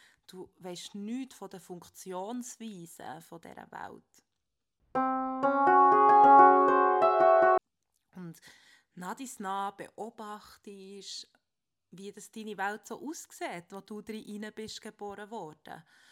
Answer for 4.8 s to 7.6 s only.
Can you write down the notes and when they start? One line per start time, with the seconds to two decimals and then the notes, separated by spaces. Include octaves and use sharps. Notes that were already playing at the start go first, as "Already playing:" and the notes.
4.95 C4
5.43 C#4
5.67 F#4
5.92 G#4
6.09 G#5
6.24 C#4
6.39 F#4
6.68 C5
7.02 E5
7.20 F#4
7.42 F#4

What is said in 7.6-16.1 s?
Und nach dies nach beobachtest, wie das deine Welt so aussieht, wo du drin bist geboren worden.